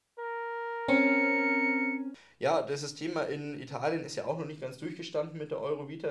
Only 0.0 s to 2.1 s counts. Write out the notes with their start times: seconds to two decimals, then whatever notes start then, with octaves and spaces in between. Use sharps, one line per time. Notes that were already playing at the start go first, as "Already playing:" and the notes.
0.20 A#4
0.88 C4 C#4 C#7